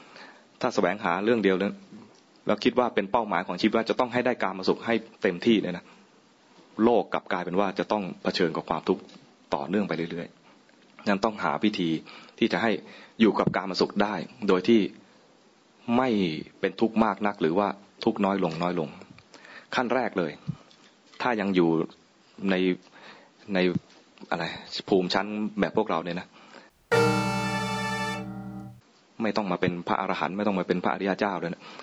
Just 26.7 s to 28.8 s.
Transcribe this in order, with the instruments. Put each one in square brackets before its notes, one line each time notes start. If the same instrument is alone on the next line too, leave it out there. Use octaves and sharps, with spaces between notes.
[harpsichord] B1 D#3 G3 [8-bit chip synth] A4 D5 A5 [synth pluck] A#4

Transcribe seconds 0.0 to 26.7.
ถ้าแสวงหาเรื่องเดียวเนี่ยแล้วคิดว่าเป็นเป้าหมายของชีวิตว่าจะต้องให้ได้การมาสุขให้เต็มที่เนี่ยนะโลกกลับกลายเป็นว่าจะต้องเผชิญกับความทุกข์ต่อเนื่องไปเรื่อยๆนั้นต้องหาวิธีที่จะให้อยู่กับการมาสุขได้โดยที่ไม่เป็นทุกข์มากนัก หรือว่าทุกข์น้อยลงน้อยลงขั้นแรกเลยถ้ายังอยู่ในในอะไรภูมิชั้นแบบพวกเราเนี่ยนะ